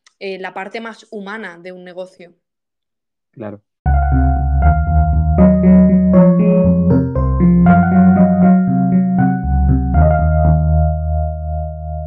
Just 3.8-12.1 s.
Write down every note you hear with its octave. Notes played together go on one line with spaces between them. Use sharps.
C#2 F#5
F5
F#5
C3
C#2
D#2 F5
D#2
D#2
F#3 D#5
F#3
F#3
F3 C#5
G#3
F2
C3 A#4
C2 C5
F3
F#2 F5
F#5
F#3 F5
F#3 D#5
F#3 F5
C3
F#3
C3 F#5
C#2
C3
D#2 F5
D#5
F5
D#2
D#2